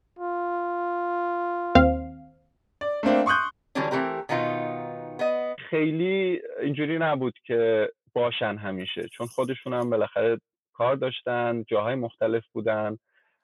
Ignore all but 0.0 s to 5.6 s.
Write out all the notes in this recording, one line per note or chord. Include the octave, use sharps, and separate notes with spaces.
F4
D#2 C4 F5
D5
A3 A#3 C4 D4
C6 C#6 D#6 F#6 G6
D3 E3 F#3 G3 C#4 D4
E3 A3 C4 G4 A#4
B2 D#3 B3 D#4 F4
B3 D#5